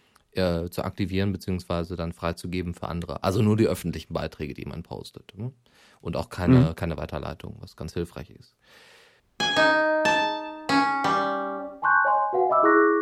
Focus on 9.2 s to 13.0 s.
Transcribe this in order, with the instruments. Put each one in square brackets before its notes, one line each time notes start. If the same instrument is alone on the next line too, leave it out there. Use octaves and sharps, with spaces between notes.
[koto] G#5
D#4
A5
C#4
G3
[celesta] G#5 A5 C6 C#6 F#6 G6
C#5 D#5 G#5 C6
F#4 B4 F5 F#5 G#5
D#5 E5 B5 D6 E6
E4 G#4 C#6 D6 F#6 A#6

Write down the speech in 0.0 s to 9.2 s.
äh, zu aktivieren, beziehungsweise dann freizugeben für andere. Also nur die öffentlichen Beiträge, die man postet. Ne? Und auch keine, keine Weiterleitung, was ganz hilfreich ist.